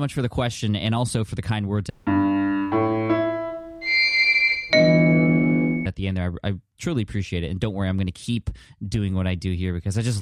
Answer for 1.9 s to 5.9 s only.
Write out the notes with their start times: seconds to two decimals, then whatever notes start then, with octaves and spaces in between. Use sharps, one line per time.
2.07 G2
2.72 A2
3.09 E4
3.83 C7 D7
4.73 G1 E3 D#5 C#7